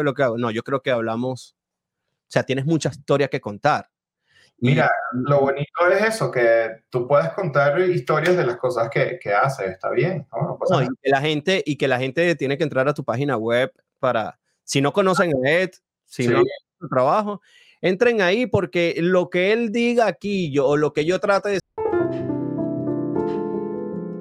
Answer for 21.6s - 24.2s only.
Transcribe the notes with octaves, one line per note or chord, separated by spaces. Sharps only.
A4
G#4
F4
C3 E4
C3
D4
E3
A3 E4
C3
D4 F4
E3
G#3 F4 A4
G#3
G#3
B3
F3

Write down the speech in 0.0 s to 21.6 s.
lo que hago. No, yo creo que hablamos, o sea, tienes mucha historia que contar. Mira, lo bonito es eso, que tú puedes contar historias de las cosas que, que haces, está bien. No, y, que la gente, y que la gente tiene que entrar a tu página web para, si no conocen a Ed, si no su trabajo, entren ahí porque lo que él diga aquí yo, o lo que yo trate de